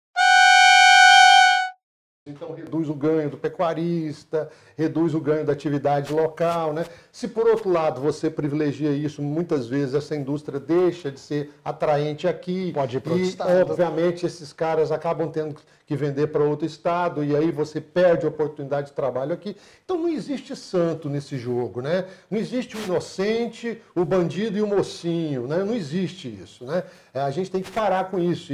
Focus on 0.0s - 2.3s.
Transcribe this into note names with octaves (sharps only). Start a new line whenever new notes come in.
F#5 G5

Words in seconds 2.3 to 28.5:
então reduz o ganho do pecuarista, reduz o ganho da atividade local. Né? Se por outro lado você privilegia isso, muitas vezes essa indústria deixa de ser atraente aqui. Pode ir para outro e, estado. obviamente, esses caras acabam tendo que vender para outro estado e aí você perde a oportunidade de trabalho aqui. Então não existe santo nesse jogo, né? Não existe o inocente, o bandido e o mocinho, né? Não existe isso, né? É, A gente tem que parar com isso.